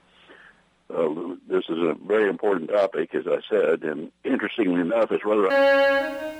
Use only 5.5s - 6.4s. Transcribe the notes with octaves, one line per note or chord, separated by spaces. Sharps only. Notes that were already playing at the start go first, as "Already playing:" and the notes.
Already playing: C#4
D#4
C#4
D#4